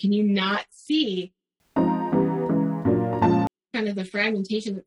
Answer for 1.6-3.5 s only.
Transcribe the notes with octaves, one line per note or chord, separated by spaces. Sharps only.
F3 G#3 C4 D#4 A#5
C#3 E3 G3 B3
C#3 E3 G#3
A#2 F#3 A#3 D4
A#5
A#2 F3 G#3 C#4 A5